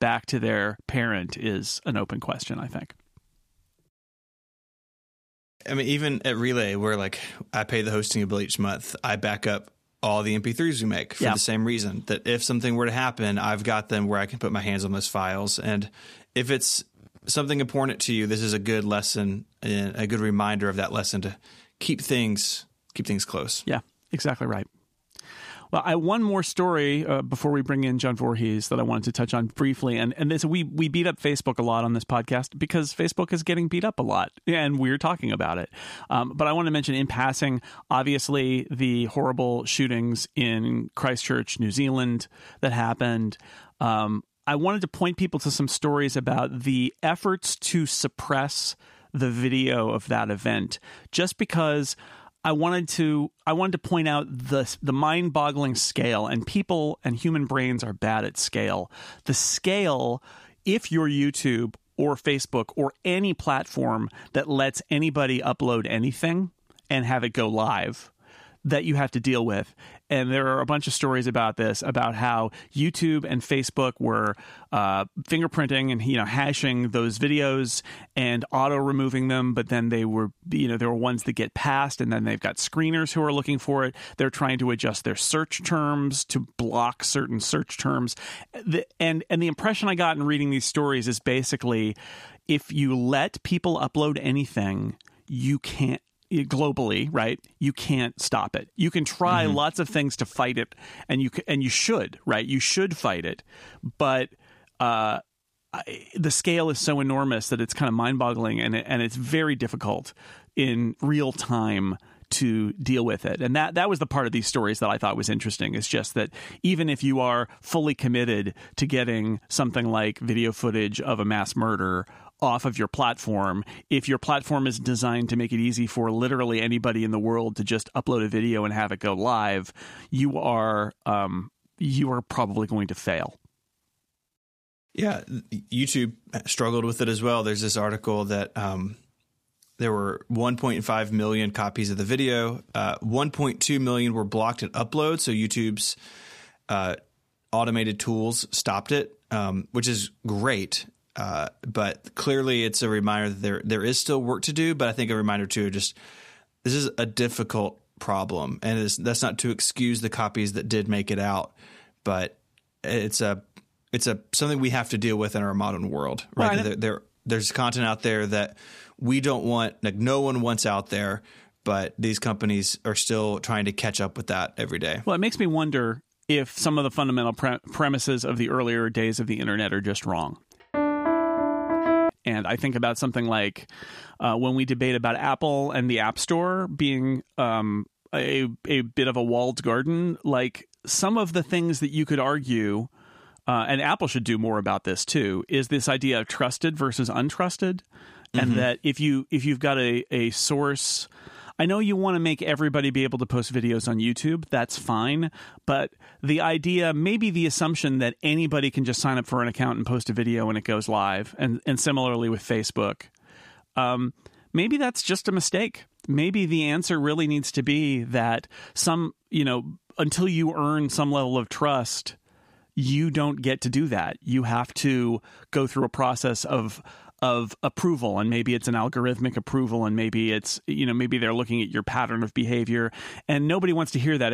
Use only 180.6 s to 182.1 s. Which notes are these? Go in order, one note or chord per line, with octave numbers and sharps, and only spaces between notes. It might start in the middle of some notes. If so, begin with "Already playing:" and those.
D4
E4
D4
E4
E4